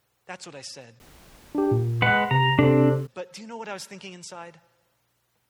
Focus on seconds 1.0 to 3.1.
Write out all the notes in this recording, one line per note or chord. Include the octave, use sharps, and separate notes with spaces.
D4 G4
A#2
G#3 B4 F#5
C3 A#5
C3 C4 D4 A4